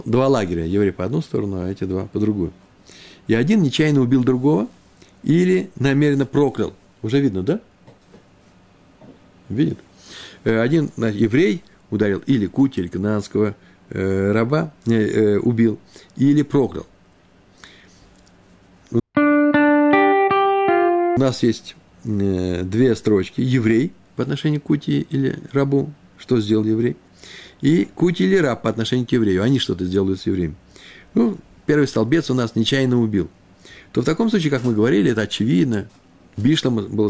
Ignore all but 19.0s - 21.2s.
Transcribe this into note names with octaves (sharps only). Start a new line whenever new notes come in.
D4
D4
G4
G4
F4